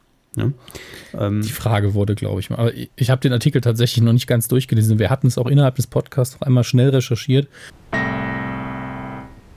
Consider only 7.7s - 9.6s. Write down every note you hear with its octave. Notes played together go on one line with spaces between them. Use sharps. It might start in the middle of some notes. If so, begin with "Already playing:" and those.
C2 A2 E5 A#6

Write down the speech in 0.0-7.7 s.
Ja. Ähm, die Frage wurde, glaube ich, mal. Aber ich habe den Artikel tatsächlich noch nicht ganz durchgelesen. Wir hatten es auch innerhalb des Podcasts noch einmal schnell recherchiert